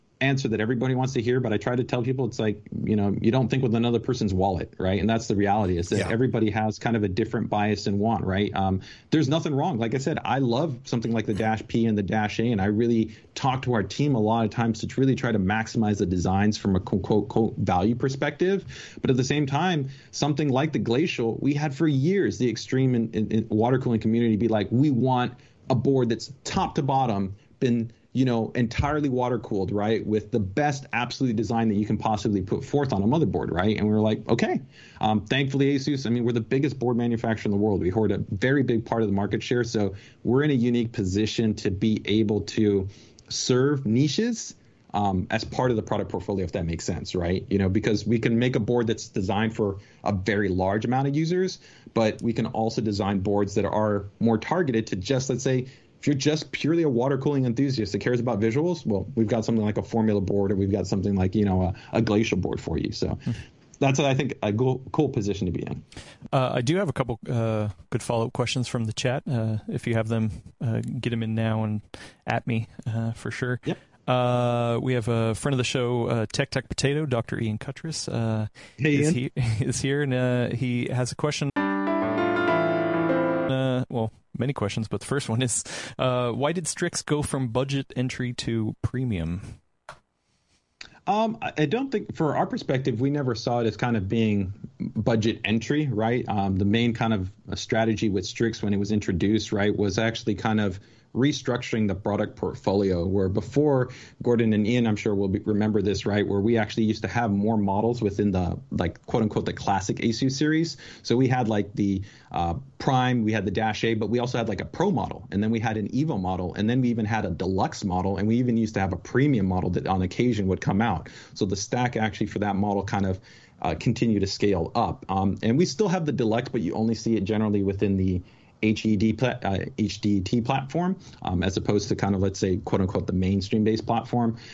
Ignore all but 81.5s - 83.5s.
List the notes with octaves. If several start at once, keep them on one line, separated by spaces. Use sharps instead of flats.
G3 D4
E4
A2
F4
F4
E3 E4
E3
C4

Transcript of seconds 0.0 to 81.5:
answer that everybody wants to hear, but I try to tell people it's like, you know, you don't think with another person's wallet, right? And that's the reality is that yeah. everybody has kind of a different bias and want, right? Um, there's nothing wrong. Like I said, I love something like the Dash P and the Dash A, and I really talk to our team a lot of times to really try to maximize the designs from a quote, quote, quote value perspective. But at the same time, something like the Glacial, we had for years the extreme in, in, in water cooling community be like, we want a board that's top to bottom been you know, entirely water cooled, right, with the best absolute design that you can possibly put forth on a motherboard, right? And we were like, okay. Um, thankfully, Asus, I mean, we're the biggest board manufacturer in the world. We hold a very big part of the market share, so we're in a unique position to be able to serve niches um, as part of the product portfolio, if that makes sense, right? You know, because we can make a board that's designed for a very large amount of users, but we can also design boards that are more targeted to just, let's say, if you're just purely a water cooling enthusiast that cares about visuals, well, we've got something like a formula board, or we've got something like you know a, a glacial board for you. So. That's I think a cool, cool position to be in. Uh, I do have a couple uh, good follow up questions from the chat. Uh, if you have them, uh, get them in now and at me uh, for sure. Yep. Uh, we have a friend of the show, uh, Tech Tech Potato, Dr. Ian Cutress. Uh, hey, is, He, is here, and uh, he has a question.